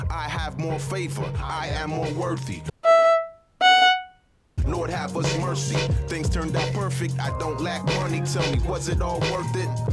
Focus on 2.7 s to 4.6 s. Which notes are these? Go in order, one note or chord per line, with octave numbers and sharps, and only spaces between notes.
E5
F#5